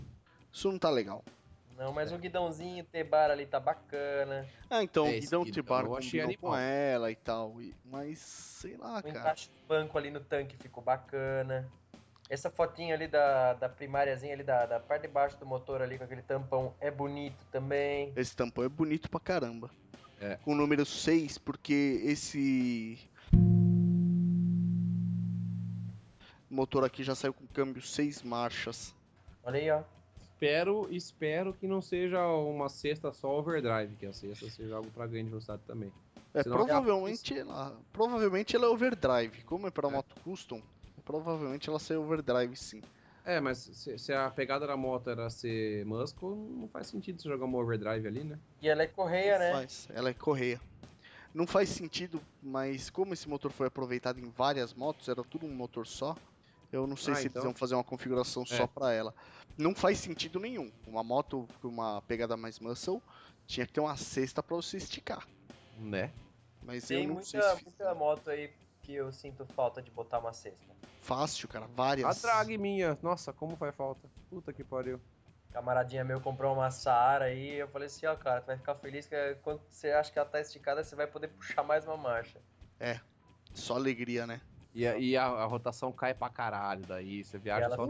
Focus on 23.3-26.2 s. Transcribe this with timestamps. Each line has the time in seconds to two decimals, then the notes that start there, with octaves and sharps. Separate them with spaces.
23.33 A2 F3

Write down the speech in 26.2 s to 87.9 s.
motor aqui já saiu com câmbio 6 marchas. Olha aí, ó. Espero, espero que não seja uma cesta só overdrive, que a cesta seja algo pra ganho de velocidade também. É, Senão- provavelmente ela, provavelmente ela é overdrive. Como é pra É. moto custom, provavelmente ela sai overdrive sim. É, mas se, se a pegada da moto era ser muscle, não faz sentido você jogar uma overdrive ali, né? E ela é correia, né? Faz, ela é correia. Não faz sentido, mas como esse motor foi aproveitado em várias motos, era tudo um motor só. Eu não sei Ah, se então- eles vão fazer uma configuração só É. pra ela. Não faz sentido nenhum. Uma moto com uma pegada mais muscle tinha que ter uma cesta pra você esticar. Né? Mas eu Tem não muita, sei se muita moto aí que eu sinto falta de botar uma cesta. fácil, cara, A várias. drag minha, nossa, como faz falta. Puta que pariu. Camaradinha meu comprou uma Saara aí, eu falei assim, ó, cara, tu vai ficar feliz que quando você acha que ela tá esticada, você vai poder puxar mais uma marcha. Só alegria, né? E, a, e a, a rotação cai pra caralho daí, você viaja